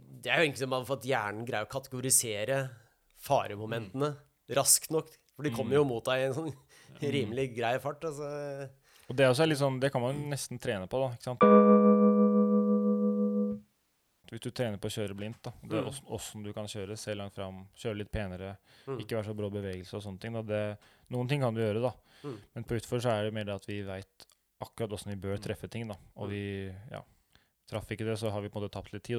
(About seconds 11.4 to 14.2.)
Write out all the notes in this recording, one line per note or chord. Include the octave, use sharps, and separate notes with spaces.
G#3 B4 D6